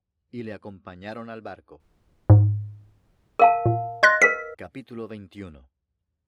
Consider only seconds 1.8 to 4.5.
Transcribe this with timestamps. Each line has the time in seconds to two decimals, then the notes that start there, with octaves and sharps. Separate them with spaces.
2.30 G#2
3.39 A#4 F5 A5
3.66 A#2
4.03 D#5 C6 F#6 A#6
4.22 A#4 B4 B6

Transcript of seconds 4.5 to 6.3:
Capítulo 21.